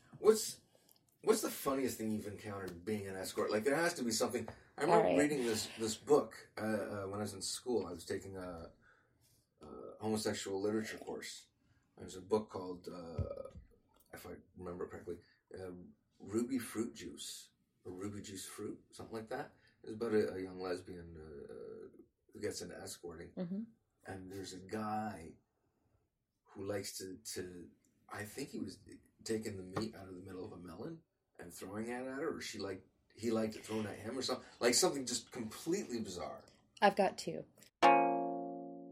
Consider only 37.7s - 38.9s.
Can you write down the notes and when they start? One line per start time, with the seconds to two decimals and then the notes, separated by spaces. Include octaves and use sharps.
37.83 F3 A#3 C#4